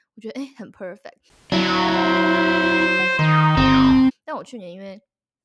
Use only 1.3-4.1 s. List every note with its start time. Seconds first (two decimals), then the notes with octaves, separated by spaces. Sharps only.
1.52 F#3 D4 E4
1.95 C5
3.19 D#3 D#4
3.57 G1 C4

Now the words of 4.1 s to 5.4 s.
但我去年因为